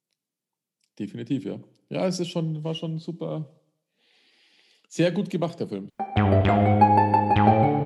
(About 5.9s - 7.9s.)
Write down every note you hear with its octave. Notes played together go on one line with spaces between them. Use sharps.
G5
G#2 F#5
G2
E5
G2
G#2 F5
F#5
G#5
A5
A5
G#5
G#2
A2 G5
D3 F#5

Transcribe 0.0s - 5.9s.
Definitiv, ja. Ja, es ist schon, war schon super, sehr gut gemacht, der Film.